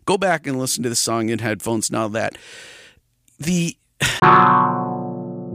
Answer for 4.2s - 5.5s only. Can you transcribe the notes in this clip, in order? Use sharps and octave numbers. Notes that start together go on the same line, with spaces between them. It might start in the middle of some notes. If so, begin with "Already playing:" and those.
B2 D3 F3 F#3